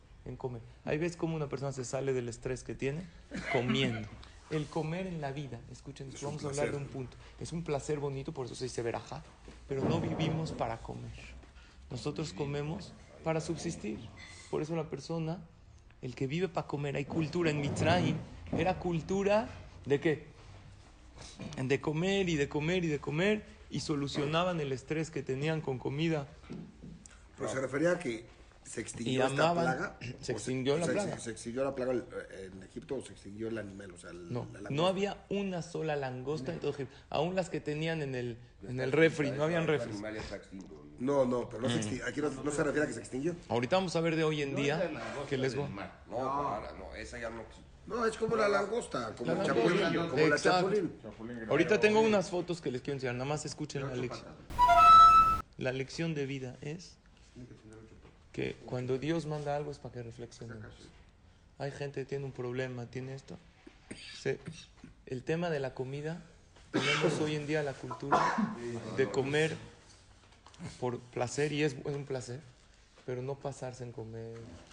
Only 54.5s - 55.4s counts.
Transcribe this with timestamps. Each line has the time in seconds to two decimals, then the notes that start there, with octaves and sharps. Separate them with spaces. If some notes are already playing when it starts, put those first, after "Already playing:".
54.59 B5
54.68 F5
54.77 E6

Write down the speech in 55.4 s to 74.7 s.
La lección de vida es que cuando Dios manda algo es para que reflexionemos. Hay gente que tiene un problema, tiene esto. el tema de la comida, tenemos hoy en día la cultura de comer por placer, y es un placer, pero no pasarse en comer